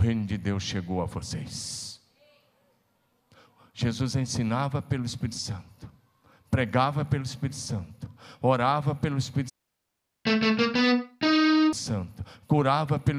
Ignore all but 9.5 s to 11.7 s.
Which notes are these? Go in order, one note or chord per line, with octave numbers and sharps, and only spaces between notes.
A3
A3
A#3
B3
D#4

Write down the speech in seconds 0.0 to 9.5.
reino de Deus chegou a vocês. Jesus ensinava pelo Espírito Santo pregava pelo Espírito Santo, orava pelo Espírito